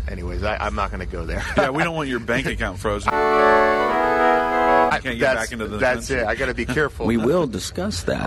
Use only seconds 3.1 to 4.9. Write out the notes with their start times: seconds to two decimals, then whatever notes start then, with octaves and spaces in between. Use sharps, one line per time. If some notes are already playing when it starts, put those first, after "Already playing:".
Already playing: A3 D4 F#4 A4
3.31 D5
3.38 C#5
3.79 B4
3.87 B3 E4 G#4 A#4
4.03 A4
4.19 A#4
4.35 B4
4.51 C5
4.67 C#5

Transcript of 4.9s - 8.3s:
You I- can't get back into the That's country. it. I got to be careful. We will discuss that.